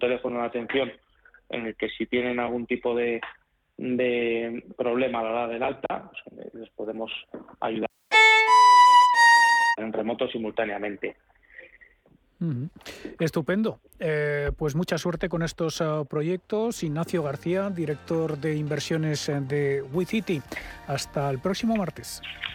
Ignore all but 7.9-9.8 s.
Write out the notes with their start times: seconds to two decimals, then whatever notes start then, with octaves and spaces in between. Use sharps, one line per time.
8.11 A4
8.48 B5
9.15 A#5